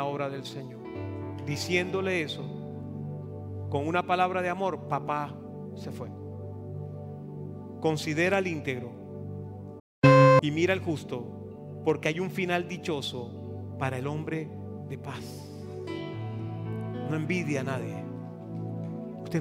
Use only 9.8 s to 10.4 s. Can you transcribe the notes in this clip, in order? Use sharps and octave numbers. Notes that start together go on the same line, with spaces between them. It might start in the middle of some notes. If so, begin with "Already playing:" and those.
C#3 C5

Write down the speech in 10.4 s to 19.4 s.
y mira al justo, porque hay un final dichoso para el hombre de paz. No envidia a nadie. Usted